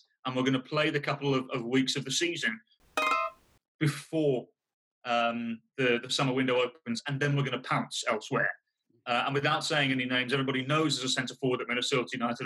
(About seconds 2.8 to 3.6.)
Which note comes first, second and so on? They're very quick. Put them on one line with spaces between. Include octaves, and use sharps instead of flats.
D#5 C6 D#6 E5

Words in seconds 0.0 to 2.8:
and we're going to play the couple of, of weeks of the season